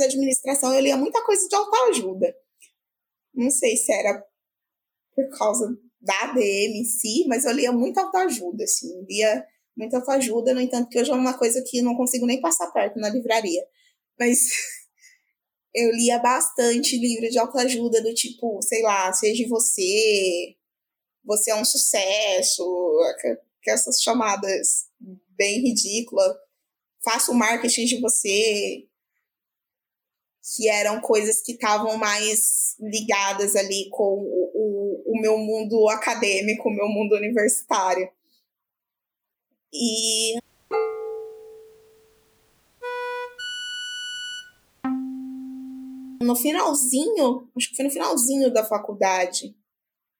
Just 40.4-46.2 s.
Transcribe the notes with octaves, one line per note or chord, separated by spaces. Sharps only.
G4 A4 B4 F#5 G#5
B4
F#6
C4